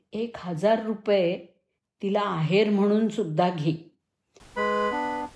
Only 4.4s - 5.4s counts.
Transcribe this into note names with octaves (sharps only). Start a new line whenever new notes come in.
G#3 B4 B5
B3 D4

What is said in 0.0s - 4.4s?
एक हजार रुपये तिला आहेर म्हणून सुद्धा घे